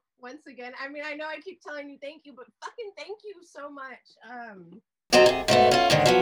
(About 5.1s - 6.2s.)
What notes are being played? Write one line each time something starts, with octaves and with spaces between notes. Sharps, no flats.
D#2 F#3 C4 A4 D#5 A#5
C3 G#4
G#2 B2 A3 B3
C#4 F4
D#2 G#2 D3 D#3
F3 F#3 B3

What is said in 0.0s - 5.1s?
once again. I mean, I know I keep telling you thank you, but fucking thank you so much. Um,